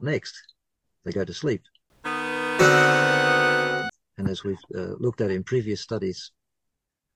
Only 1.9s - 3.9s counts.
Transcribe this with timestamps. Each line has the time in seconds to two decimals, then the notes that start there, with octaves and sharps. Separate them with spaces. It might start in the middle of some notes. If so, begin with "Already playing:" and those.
2.05 D#3 B3
2.59 D3 C4 F#4 F#5